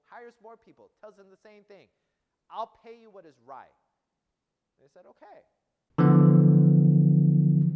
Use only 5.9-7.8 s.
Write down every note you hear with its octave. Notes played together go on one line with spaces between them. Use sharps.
D3 E3 F3 B3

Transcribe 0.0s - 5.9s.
hires more people, tells them the same thing. I'll pay you what is right. They said, Okay.